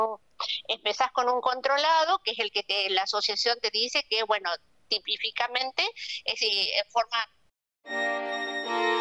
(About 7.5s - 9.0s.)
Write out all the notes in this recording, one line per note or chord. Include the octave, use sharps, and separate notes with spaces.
A#3 D4 G4 A#6
A#6
A#3 F4 A4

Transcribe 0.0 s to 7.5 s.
un empezás con un controlado, que es el que te, la asociación te dice que, bueno, tipificamente, es decir, en forma,